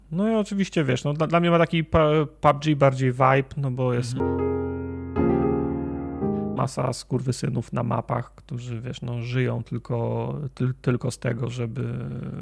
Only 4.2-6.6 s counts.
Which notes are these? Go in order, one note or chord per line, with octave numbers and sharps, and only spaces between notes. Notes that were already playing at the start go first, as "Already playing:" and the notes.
Already playing: F2 C3 F3 G#4 A#4
G#4
D#2 C#3 F3 G#4
G4
G#4
G#2 D#3 G#3 G4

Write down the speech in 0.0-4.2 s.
No i oczywiście, wiesz, no dla, dla mnie ma taki pu- PUBG bardziej vibe, no bo jest Mhm.